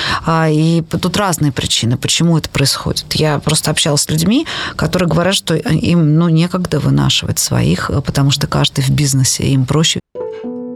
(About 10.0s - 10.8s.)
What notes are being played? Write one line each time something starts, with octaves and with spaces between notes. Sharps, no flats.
B4
A4
B3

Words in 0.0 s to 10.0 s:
А, и тут разные причины, почему это происходит. Я просто общалась с людьми, которые говорят, что им ну, некогда вынашивать своих, потому что каждый в бизнесе, им проще